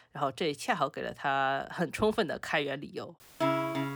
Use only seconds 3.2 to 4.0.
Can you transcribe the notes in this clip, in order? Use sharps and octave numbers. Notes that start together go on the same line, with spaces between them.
C#3 E4
C#3